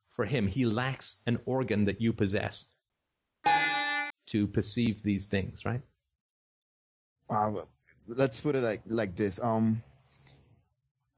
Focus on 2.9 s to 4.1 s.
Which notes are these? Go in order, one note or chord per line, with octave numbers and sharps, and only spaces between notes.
D4 G#5